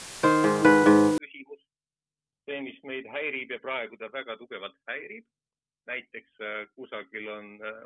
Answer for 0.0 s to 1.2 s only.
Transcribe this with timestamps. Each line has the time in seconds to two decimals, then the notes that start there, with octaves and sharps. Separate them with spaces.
0.23 D#3 C5
0.44 G#2
0.65 G#2 B4
0.86 G#2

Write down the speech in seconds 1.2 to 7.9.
küsimus see, mis meid häirib ja praegu ta väga tugevalt häirib, näiteks äh, kusagil on, äh,